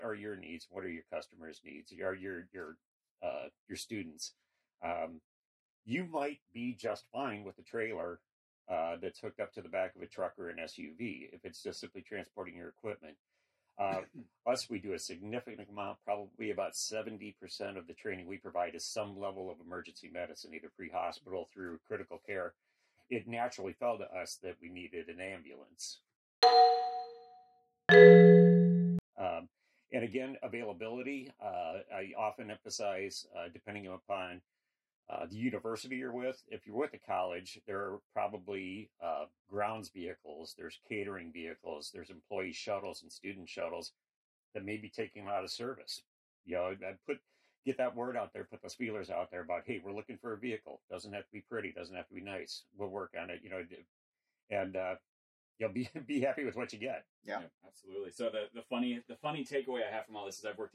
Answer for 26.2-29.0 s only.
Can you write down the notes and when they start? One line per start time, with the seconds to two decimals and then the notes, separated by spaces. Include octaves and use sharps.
26.43 A#4 F#5
27.89 F3 G#4 B4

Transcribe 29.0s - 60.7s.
Um, and again, availability, uh, I often emphasize, uh, depending upon uh, the university you're with. If you're with a college, there are probably uh, grounds vehicles, there's catering vehicles, there's employee shuttles and student shuttles that may be taking them out of service. You know, I put get that word out there, put those feelers out there about, hey, we're looking for a vehicle. Doesn't have to be pretty, doesn't have to be nice. We'll work on it. You know, and uh, you'll be be happy with what you get. Yeah. absolutely. So the, the funny the funny takeaway I have from all this is I've worked